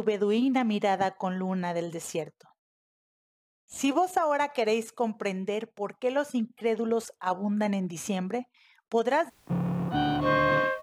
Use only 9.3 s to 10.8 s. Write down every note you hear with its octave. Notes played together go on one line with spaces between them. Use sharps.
D1 C#3 F3
D#1 D2 D4 F#5 G5
C5 D#5 C#6